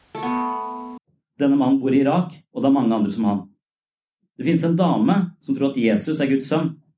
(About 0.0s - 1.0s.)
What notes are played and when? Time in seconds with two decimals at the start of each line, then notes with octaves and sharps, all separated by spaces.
0.15 A3
0.23 B3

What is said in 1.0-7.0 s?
Denne mannen bor i Irak, og det er mange andre som han. Det finnes en dame som tror at Jesus er Guds sønn.